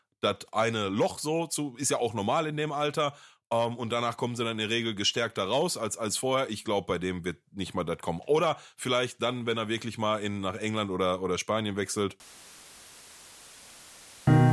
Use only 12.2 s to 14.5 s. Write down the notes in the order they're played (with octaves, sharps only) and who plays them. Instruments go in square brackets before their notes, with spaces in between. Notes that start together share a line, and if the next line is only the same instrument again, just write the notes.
[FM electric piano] B2 [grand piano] D#3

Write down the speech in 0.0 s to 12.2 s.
das eine Loch so zu, ist ja auch normal in dem Alter. Um, ähm, und danach kommen sie dann in der Regel gestärkter raus als, als vorher. Ich glaube, bei dem wird nicht mal das kommen. Oder vielleicht dann, wenn er wirklich mal in, nach England oder, oder Spanien wechselt.